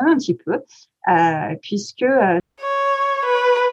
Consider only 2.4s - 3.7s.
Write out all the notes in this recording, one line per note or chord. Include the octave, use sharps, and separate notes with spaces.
C#5
B4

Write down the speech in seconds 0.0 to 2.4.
même un petit peu, euh, puisque euh,